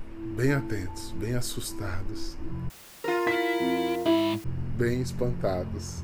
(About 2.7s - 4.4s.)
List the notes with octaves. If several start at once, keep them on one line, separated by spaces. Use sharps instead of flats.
F4 A#4
E4 B6
F2
G#2 E4 B5